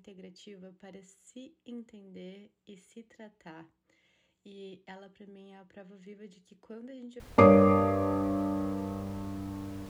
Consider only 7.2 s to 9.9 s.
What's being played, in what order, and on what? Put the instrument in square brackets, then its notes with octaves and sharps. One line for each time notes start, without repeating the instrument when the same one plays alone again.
[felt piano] G2 A#4 C#5 D6 D#6 C7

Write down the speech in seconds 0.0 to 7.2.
integrativa para se entender e se tratar. E ela, para mim, é a prova viva de que quando a gente